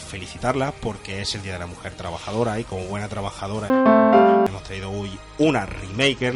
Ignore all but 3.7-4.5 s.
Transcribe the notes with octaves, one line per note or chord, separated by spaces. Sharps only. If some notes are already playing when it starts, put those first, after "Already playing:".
Already playing: C4
A3
G3 F5